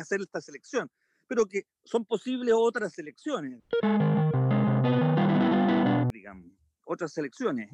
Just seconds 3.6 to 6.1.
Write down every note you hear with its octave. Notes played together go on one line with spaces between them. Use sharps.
A#4
G#3 A4
D#3 A#4
D#3
C3
G#3
C3
B3 B4
D#3
G3 F4
E4
B3
E4
G3 F4
B3 E4
B2 D4